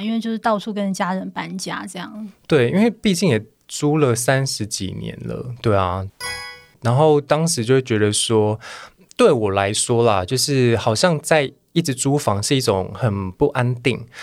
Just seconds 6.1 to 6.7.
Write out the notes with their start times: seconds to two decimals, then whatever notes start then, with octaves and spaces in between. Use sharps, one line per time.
6.21 B4
6.23 C#6
6.26 G#5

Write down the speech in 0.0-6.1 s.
因为就是到处跟家人搬家这样。对，因为毕竟也租了三十几年了，对啊。